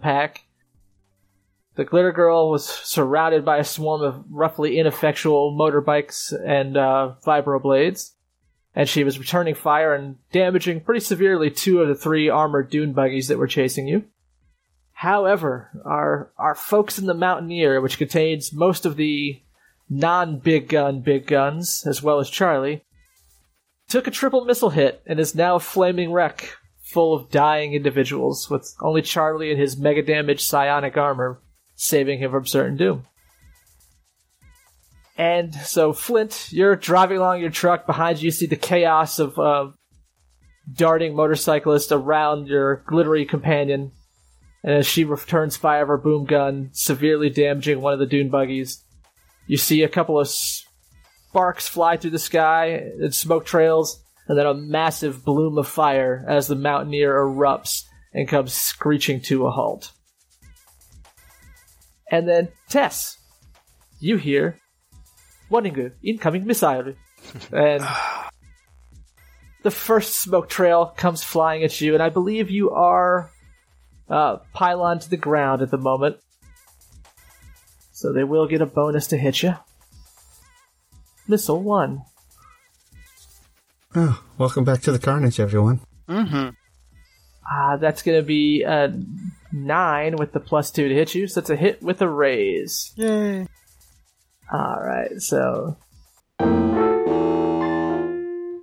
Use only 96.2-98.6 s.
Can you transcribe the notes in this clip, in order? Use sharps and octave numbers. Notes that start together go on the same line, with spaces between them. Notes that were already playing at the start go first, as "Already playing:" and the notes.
F2 A2 A#3 G5
F4 F#4 A4
E2
C6 A6
F4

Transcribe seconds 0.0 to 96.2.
pack. The Glitter Girl was surrounded by a swarm of roughly ineffectual motorbikes and uh, vibroblades, and she was returning fire and damaging pretty severely two of the three armored dune buggies that were chasing you. However, our our folks in the Mountaineer, which contains most of the non-big gun big guns, as well as Charlie, took a triple missile hit and is now a flaming wreck full of dying individuals, with only Charlie and his mega damaged psionic armor saving him from certain doom. And so, Flint, you're driving along your truck. Behind you, you see the chaos of uh, darting motorcyclists around your glittery companion. And as she returns fire of her boom gun, severely damaging one of the dune buggies, you see a couple of sparks fly through the sky and smoke trails, and then a massive bloom of fire as the mountaineer erupts and comes screeching to a halt. And then Tess, you hear warning incoming missile, and the first smoke trail comes flying at you, and I believe you are uh, pylon to the ground at the moment. So they will get a bonus to hit you. Missile one. Oh, welcome back to the carnage, everyone. Mm-hmm. Ah, that's going to be a nine with the plus two to hit you. So it's a hit with a raise. Yay. All right, so